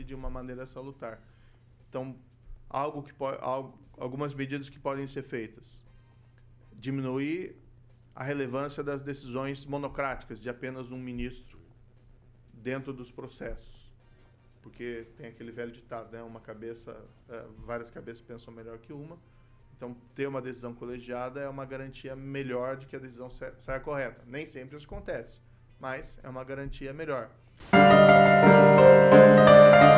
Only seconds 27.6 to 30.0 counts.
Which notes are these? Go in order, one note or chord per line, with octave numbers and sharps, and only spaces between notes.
D3 G3 F5
D#5
F5
F5
D3 G3 A#4
C5
D3 G#3 C5
D#5
D5
F5
D3 D#5